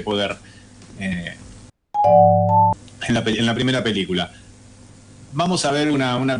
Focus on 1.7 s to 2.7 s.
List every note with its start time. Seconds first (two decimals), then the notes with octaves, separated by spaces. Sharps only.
1.94 G#5
2.04 G#2 F3 D5 F#5
2.49 A5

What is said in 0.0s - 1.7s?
poder eh,